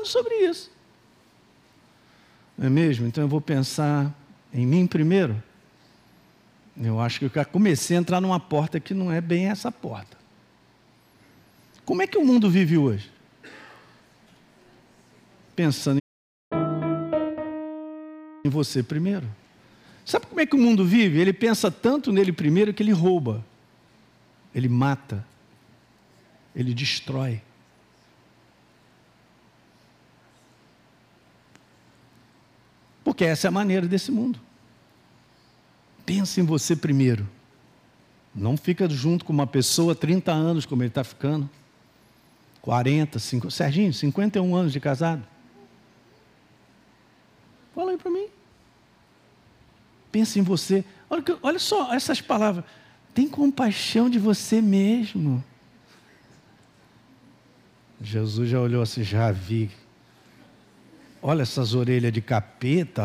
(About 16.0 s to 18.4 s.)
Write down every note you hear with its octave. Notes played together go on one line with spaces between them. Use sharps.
F#2 D#3 G#3 E4
E4
D#4
D#4